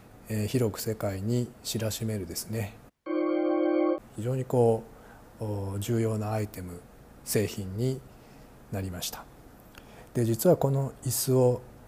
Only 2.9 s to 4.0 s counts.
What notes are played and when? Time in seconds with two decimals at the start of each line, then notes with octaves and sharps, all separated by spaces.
3.06 D#4 F4 C5 D5 G5 C#6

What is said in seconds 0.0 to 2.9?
えー広く世界に知らしめるですね。